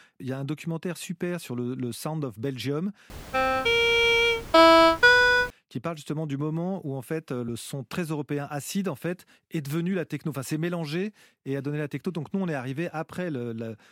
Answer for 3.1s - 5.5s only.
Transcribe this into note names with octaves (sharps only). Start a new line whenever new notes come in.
C4
A#4
E4
B4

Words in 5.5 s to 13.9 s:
qui parle justement du moment où en fait le son très européen acide en fait est devenu la techno. Enfin, c'est mélangé et a donné la techno. Donc nous, on est arrivé après euh,